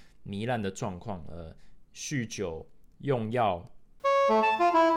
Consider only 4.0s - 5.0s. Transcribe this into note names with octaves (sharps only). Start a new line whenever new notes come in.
C#5
A3
A5
F4
E4